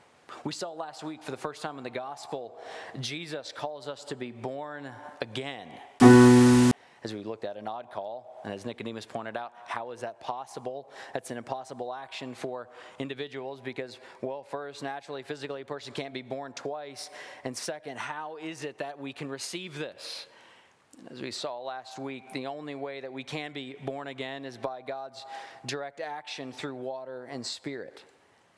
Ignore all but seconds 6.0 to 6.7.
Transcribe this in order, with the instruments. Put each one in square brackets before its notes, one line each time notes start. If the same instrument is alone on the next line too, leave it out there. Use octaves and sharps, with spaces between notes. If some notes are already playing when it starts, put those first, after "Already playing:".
[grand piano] B2 B3 F#4